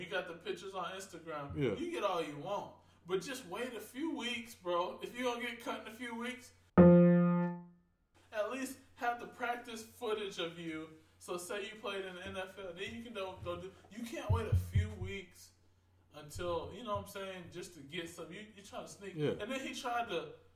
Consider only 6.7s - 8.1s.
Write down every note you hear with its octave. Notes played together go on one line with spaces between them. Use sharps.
F3